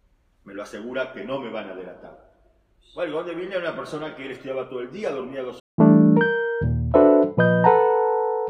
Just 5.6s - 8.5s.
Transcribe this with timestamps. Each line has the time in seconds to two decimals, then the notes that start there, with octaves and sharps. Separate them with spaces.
5.78 E3 G3 A3 D4
6.17 A#4 G6
6.61 D#2 A#2
6.94 D4 F#4 A4 B4 C5 E5
7.37 A#2 F3 B4 D#5 G6
7.64 A4 B4 F#5 A5 A#5